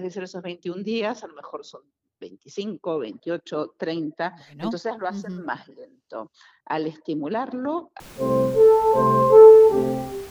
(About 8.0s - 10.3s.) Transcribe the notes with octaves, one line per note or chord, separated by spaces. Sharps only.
C2 C3 A3 C4 C5
A4
C2 C3 A3 C4 C5
A4
D2 C3 A3 C4 G4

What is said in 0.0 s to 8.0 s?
de ser esos 21 días, a lo mejor son 25, 28, 30, entonces lo hacen más lento. Al estimularlo,